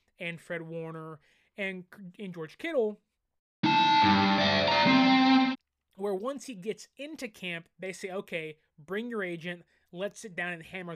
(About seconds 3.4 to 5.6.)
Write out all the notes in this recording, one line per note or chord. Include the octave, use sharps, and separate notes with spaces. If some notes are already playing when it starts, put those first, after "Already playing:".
D#4 A5
G2
D5 E5
D5 A#5
C4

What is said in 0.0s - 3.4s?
and Fred Warner and, and George Kittle,